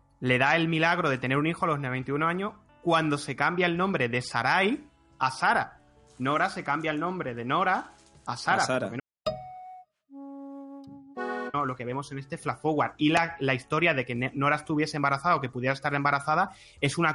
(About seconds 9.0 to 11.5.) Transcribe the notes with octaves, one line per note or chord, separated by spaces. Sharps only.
D#5 F#5
C#4
G#3 B3 F#4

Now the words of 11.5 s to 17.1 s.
lo que vemos en este flash forward. Y la, historia de que Nora estuviese embarazada o que pudiera estar embarazada es una